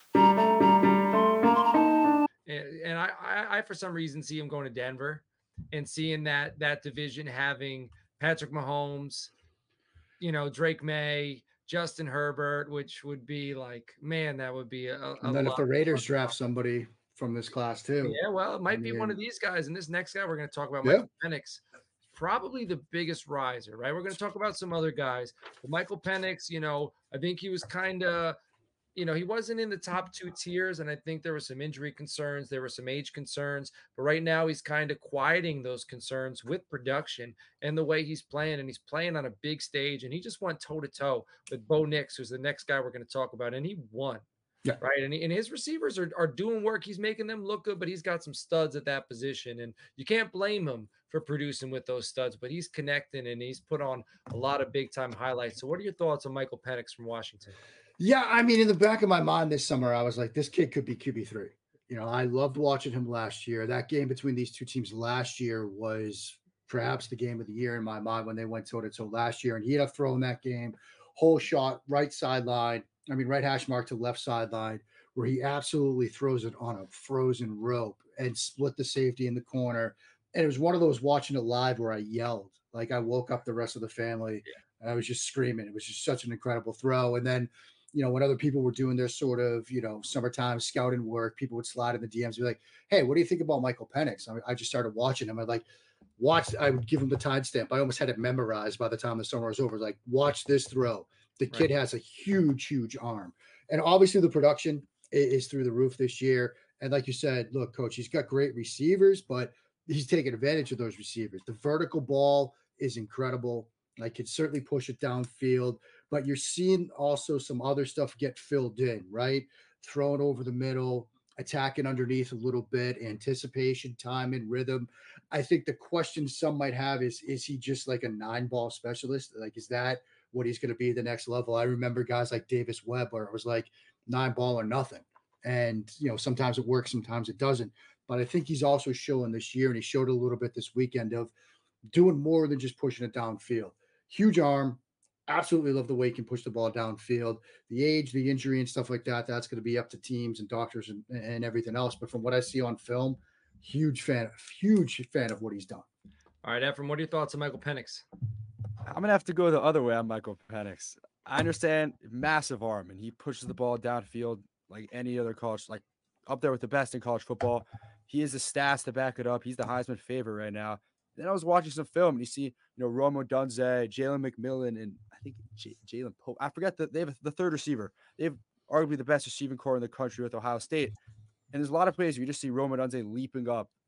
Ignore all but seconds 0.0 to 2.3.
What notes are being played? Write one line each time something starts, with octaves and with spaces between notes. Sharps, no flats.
G3 A#5
A3 A#5
G3 A#5
G3 A#5
A3 C6
A#3 A#5
C6
A#5
D#4 A5
D4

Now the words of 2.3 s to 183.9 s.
And, and I, I, I, for some reason, see him going to Denver and seeing that that division having Patrick Mahomes, you know, Drake Maye, Justin Herbert, which would be like, man, that would be a. a and then if the Raiders draft somebody from this class too, yeah, well, it might I be one of these guys. And this next guy we're going to talk about, yeah. Michael Penix, probably the biggest riser, right? We're going to talk about some other guys, but Michael Penix. You know, I think he was kind of you know, he wasn't in the top two tiers, and I think there were some injury concerns, there were some age concerns, but right now he's kind of quieting those concerns with production and the way he's playing, and he's playing on a big stage, and he just went toe to toe with Bo Nix, who's the next guy we're going to talk about, and he won. Yeah. Right. And, and his receivers are, are doing work. He's making them look good, but he's got some studs at that position. And you can't blame him for producing with those studs, but he's connecting and he's put on a lot of big time highlights. So, what are your thoughts on Michael Penix from Washington? Yeah. I mean, in the back of my mind this summer, I was like, this kid could be QB3. You know, I loved watching him last year. That game between these two teams last year was perhaps the game of the year in my mind when they went toe to toe last year. And he had a throw in that game, whole shot, right sideline I mean, right hash mark to left sideline, where he absolutely throws it on a frozen rope and split the safety in the corner. And it was one of those watching it live where I yelled, like I woke up the rest of the family. Yeah. I was just screaming. It was just such an incredible throw. And then, you know, when other people were doing their sort of, you know, summertime scouting work, people would slide in the DMs and be like, Hey, what do you think about Michael Penix? I, mean, I just started watching him. I like watch, I would give him the timestamp. I almost had it memorized by the time the summer was over. Like, watch this throw. The right. kid has a huge, huge arm. And obviously the production is through the roof this year. And like you said, look, coach, he's got great receivers, but he's taking advantage of those receivers. The vertical ball is incredible. I could certainly push it downfield, but you're seeing also some other stuff get filled in, right? Thrown over the middle, attacking underneath a little bit, anticipation, time, and rhythm. I think the question some might have is is he just like a nine ball specialist? Like, is that what he's going to be the next level. I remember guys like Davis Webb, where it was like nine ball or nothing. And, you know, sometimes it works, sometimes it doesn't. But I think he's also showing this year, and he showed a little bit this weekend of doing more than just pushing it downfield. Huge arm. Absolutely love the way he can push the ball downfield. The age, the injury, and stuff like that, that's going to be up to teams and doctors and, and everything else. But from what I see on film, huge fan, huge fan of what he's done. All right, Efram, what are your thoughts on Michael Penix? I'm gonna have to go the other way on Michael Penix. I understand massive arm and he pushes the ball downfield like any other college, like up there with the best in college football. He is the stats to back it up. He's the Heisman favorite right now. Then I was watching some film and you see, you know, Rome Odunze, Jalen McMillan, and I think J- Ja'Lynn Polk. I forget that they have the third receiver. They have arguably the best receiving corps in the country with Ohio State. And there's a lot of plays where you just see Rome Odunze leaping up